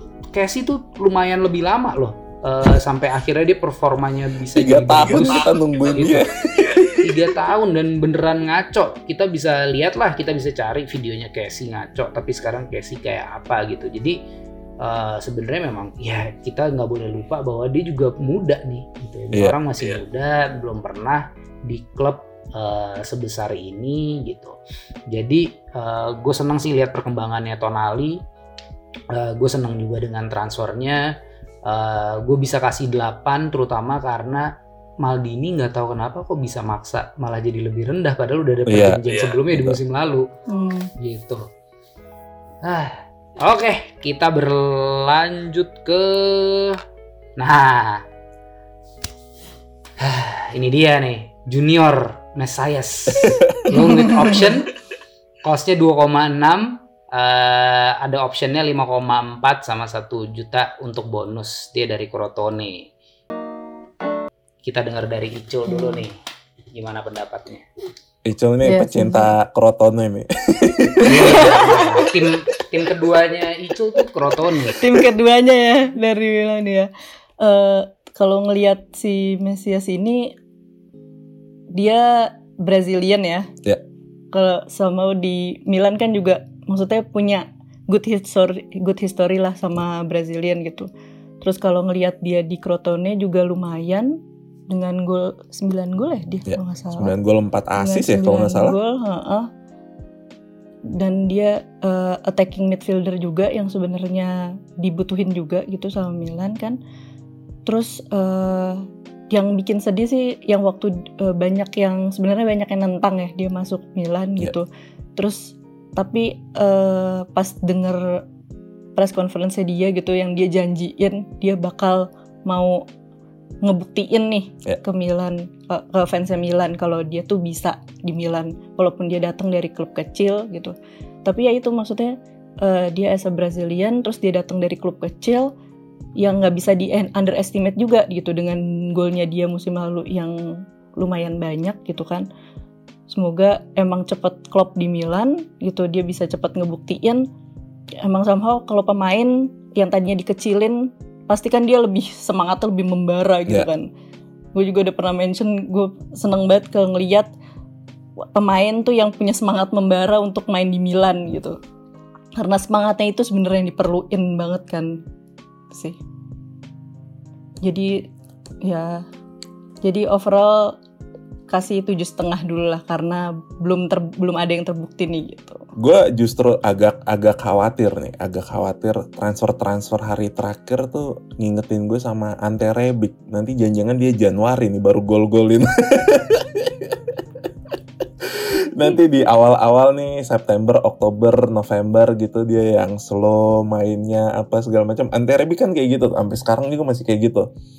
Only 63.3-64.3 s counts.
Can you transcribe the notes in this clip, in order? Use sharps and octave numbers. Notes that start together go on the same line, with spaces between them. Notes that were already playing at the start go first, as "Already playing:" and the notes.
Already playing: F#3 A#3 D#4
F#3 A3 D4